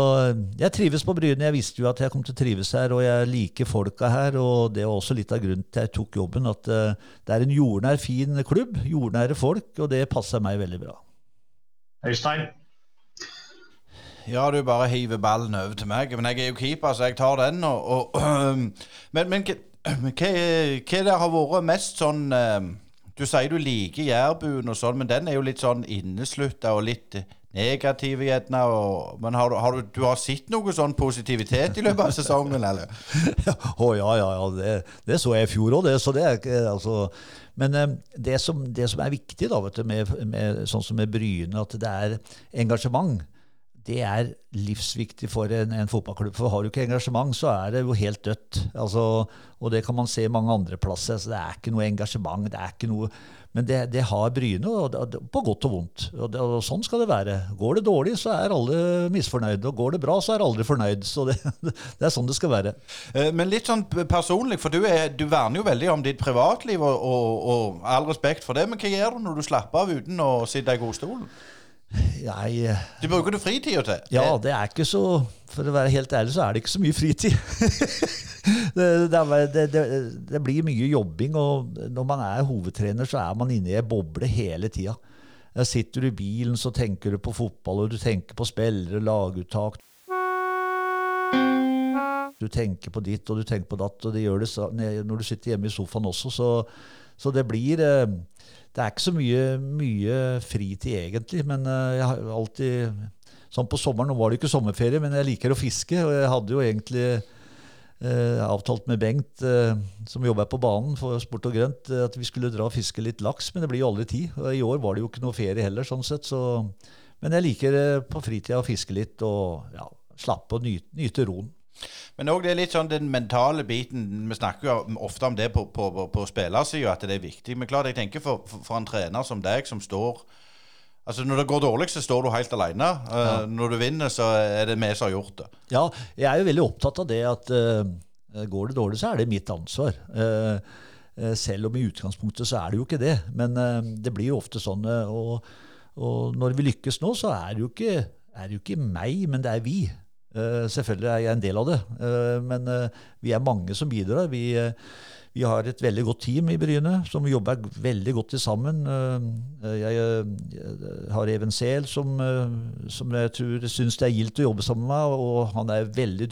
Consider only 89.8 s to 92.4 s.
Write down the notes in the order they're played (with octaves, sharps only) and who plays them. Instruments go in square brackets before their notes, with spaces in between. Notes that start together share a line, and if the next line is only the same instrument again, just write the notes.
[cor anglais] F#4
[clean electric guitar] C4
[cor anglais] C#4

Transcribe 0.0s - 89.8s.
eh, jeg trives på Bryne. Jeg visste jo at jeg kom til å trives her, og jeg liker folka her. og Det var også litt av grunnen til jeg tok jobben. At det er en jordnær, fin klubb. Jordnære folk, og det passer meg veldig bra. Øystein? Ja, du bare hiver ballen over til meg. Men jeg er jo keeper, så jeg tar den. Og, og, men, men hva, hva det har vært mest sånn uh, Du sier du liker jærbuen og sånn, men den er jo litt sånn inneslutta og litt negativ gjerne. Men har du, har du, du, har sett noe sånn positivitet i løpet av sesongen, eller? Å ja, ja, ja. Det, det, så jeg i fjor òg, det. Så det altså Men uh, det, som, det, som, er viktig da, du, med, med, sånn som med Bryne, at det er engasjement det er livsviktig for en, en, fotballklubb. For har du ikke engasjement, så er det jo helt dødt. Altså, og det kan man se mange andre plasser. Så det er ikke noe engasjement. det er ikke noe, Men det, det har Bryne, og det, på godt og vondt. Og, det, og, Sånn skal det være. Går det dårlig, så er alle misfornøyde. Og går det bra, så er alle fornøyd. Så det, er sånn det skal være. Eh, men litt sånn personlig, for du, er, du verner jo veldig om ditt privatliv, og, og, og all respekt for det. Men hva gjør du når du slapper av uten å sitte i godstolen? Jeg eh, Du bruker du fritida til? Ja, det er ikke så For å være helt ærlig, så er det ikke så mye fritid. det, det, det, det, blir mye jobbing, og når man er hovedtrener, så er man inne i ei boble hele tida. Sitter du i bilen, så tenker du på fotball, og du tenker på spillere, laguttak,